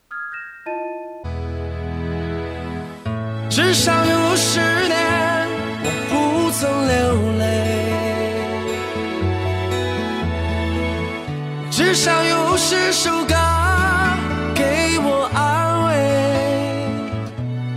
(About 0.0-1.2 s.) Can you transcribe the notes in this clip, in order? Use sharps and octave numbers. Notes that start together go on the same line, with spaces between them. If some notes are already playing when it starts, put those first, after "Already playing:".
D#6 F6 G#6
F6 G6 A#6 E7
E4 F4 D#5 A5 A6 D#7